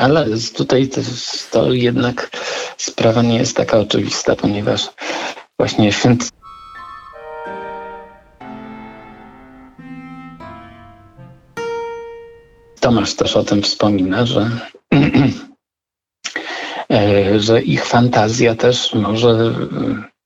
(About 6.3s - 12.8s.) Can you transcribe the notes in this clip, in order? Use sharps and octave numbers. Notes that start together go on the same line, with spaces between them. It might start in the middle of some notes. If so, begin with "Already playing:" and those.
C#6 D#6 E6
C6 A6
A#4 D5 D#5 G5
A1 G3 G6
G#1 C3 G#3 A3 E4 A4 F#5
E3 B3 C4
C#2 G2 A3 A#3 E4 F4 E6
C3 F3
A#4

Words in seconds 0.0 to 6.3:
ale tutaj to, to jednak sprawa nie jest taka oczywista, ponieważ właśnie święty